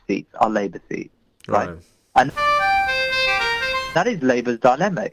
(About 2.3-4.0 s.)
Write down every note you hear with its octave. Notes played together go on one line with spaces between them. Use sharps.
D5
G5
C5
C5
G4
A#4
C5
C6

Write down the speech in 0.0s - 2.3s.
seats are Labour seats, right? Right. And